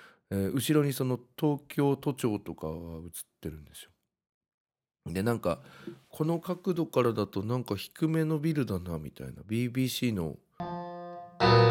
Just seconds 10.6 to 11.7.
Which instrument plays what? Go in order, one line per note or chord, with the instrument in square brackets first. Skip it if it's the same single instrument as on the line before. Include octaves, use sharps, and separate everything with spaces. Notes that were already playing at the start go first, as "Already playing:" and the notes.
Already playing: [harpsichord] F3
A#2 F#3 B3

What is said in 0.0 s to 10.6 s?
えー後ろにその東京都庁とかが映ってるんですよ。でなんかこの角度からだとなんか低めのビルだなみたいな。BBC の